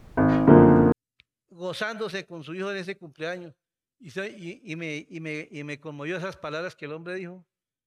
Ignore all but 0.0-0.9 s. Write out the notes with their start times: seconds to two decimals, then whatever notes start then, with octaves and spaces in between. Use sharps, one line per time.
0.17 G#1
0.47 F#2 D3 F3 A#3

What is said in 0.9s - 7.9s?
gozándose con su hijo en ese cumpleaños y, me, y, me, y me conmovió esas palabras que el hombre dijo.